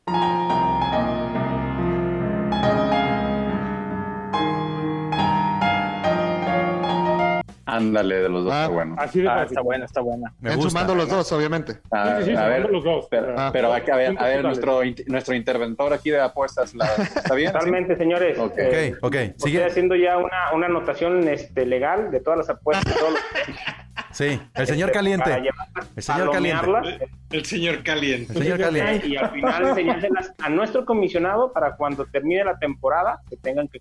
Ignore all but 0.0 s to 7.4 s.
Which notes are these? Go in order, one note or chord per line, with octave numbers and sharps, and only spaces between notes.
F3 A#5
G#5
G5 A#5
C2 G5 A#5
G#5
A#2 D#5 G5
C2
F3
C#2
G#5
C#3 D#5 G5
F5 G#5
C#2
G2
G2
D#3 G#5 C6
D#3
G#5
G2 G5 A#5
G2 F5 G#5
F3 D#5 G5
G5
F3 C#5 F5
G#5
F3 G5 A#5
D#5
F5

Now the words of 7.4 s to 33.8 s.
Ándale, de los dos, Ah. está bueno. Así de Ah, está buena, está buena. Me gusta. sumando los dos, obviamente. Ah, Sí, sí, sí, a ver, los dos. pero, Ah. pero hay que- a ver, a ver nuestro, nuestro interventor aquí de apuestas, la- ¿está bien? ¿Sí? Totalmente, señores. Ok. Eh, Ok, ok, Estoy sigue. haciendo ya una, una anotación este, legal de todas las apuestas. de todos los- Sí, el señor este, caliente. El señor caliente. El señor caliente. El señor caliente. Y al final enseñárselas a nuestro comisionado para cuando termine la temporada que tengan que